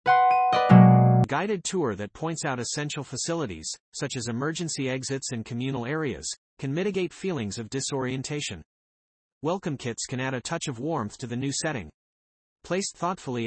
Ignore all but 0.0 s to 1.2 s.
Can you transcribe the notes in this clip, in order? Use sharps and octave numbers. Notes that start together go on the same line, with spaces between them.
B4 F#5 C6
D#7
B4 D5 D#5
B2 F#3 G#3 A#3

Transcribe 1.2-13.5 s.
guided tour that points out essential facilities, such as emergency exits and communal areas, can mitigate feelings of disorientation. Welcome kits can add a touch of warmth to the new setting. Placed thoughtfully